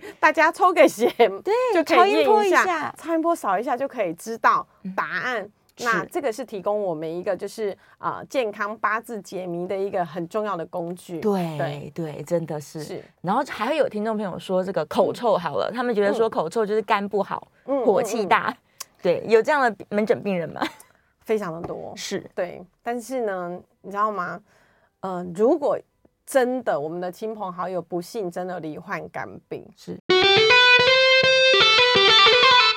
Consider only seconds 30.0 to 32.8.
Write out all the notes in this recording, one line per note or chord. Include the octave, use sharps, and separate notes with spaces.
F#4
G4
A4
B4
B4
C5
C5
G4
A4
B4
G4
A4
G4
A4
B4
C5
B4
A4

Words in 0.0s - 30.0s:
大家抽个血，对，就可以验一下，超音波扫一下就可以知道答案。那这个是提供我们一个就是啊、呃、健康八字解谜的一个很重要的工具。对对对，真的是。是。然后还会有听众朋友说这个口臭好了，嗯、他们觉得说口臭就是肝不好，嗯、火气大。嗯嗯嗯、对，有这样的门诊病人吗？非常的多。是对，但是呢，你知道吗？呃，如果真的，我们的亲朋好友不幸真的罹患肝病，是。